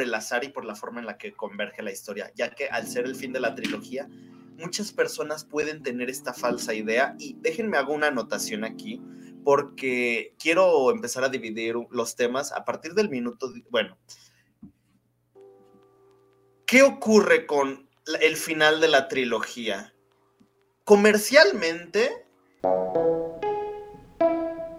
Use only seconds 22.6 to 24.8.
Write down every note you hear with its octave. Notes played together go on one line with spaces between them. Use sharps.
F#2
E3
G#4
E4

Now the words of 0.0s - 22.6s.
el azar y por la forma en la que converge la historia, ya que al ser el fin de la trilogía, muchas personas pueden tener esta falsa idea y déjenme hago una anotación aquí porque quiero empezar a dividir los temas a partir del minuto, bueno, ¿qué ocurre con el final de la trilogía? Comercialmente,